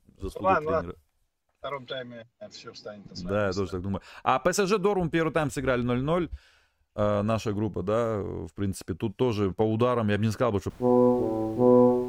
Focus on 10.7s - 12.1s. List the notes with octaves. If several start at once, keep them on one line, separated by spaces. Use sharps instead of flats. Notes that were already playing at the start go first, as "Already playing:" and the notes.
B2
A2
B2